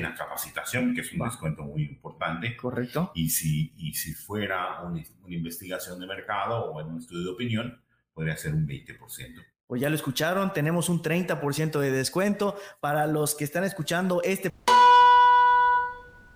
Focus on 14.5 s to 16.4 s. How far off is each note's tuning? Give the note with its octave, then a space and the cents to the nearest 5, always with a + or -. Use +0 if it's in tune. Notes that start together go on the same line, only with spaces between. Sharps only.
B4 -10